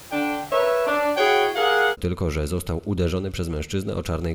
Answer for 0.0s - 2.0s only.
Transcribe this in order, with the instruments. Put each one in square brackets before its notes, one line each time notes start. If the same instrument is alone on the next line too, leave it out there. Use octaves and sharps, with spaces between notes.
[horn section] D3 D4 G5
A#4 B4 C#5 E5
D4
E4 F#4 G#4 C#5 F#5 G5
G4 G#4 A#4 F5 F#5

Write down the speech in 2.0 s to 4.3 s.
tylko, że został uderzony przez mężczyznę o czarnej